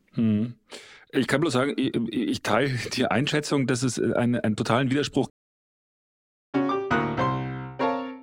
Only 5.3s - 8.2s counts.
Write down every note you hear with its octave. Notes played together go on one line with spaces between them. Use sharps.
C#3 C#4 F#4
G4 D6
D2 A2 A#3 D#6 F#6
C2 C5 C6
C4 A#4 C#5 F5 A5 A#5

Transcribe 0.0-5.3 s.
Hm. Ich kann bloß sagen, ich, ich teile die Einschätzung, dass es einen, einen totalen Widerspruch